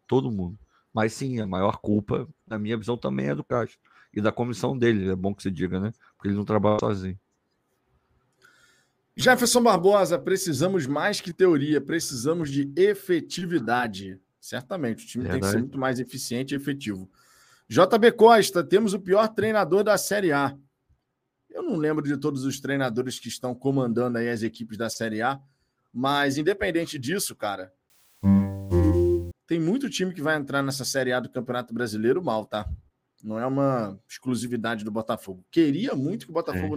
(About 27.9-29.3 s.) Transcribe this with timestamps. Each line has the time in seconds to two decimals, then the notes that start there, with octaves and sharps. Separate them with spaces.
28.24 G2
28.72 F2 F4
28.83 D#4
28.93 F4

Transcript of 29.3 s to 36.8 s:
tem muito time que vai entrar nessa Série A do Campeonato Brasileiro mal, tá? Não é uma exclusividade do Botafogo. Queria muito que o Botafogo é.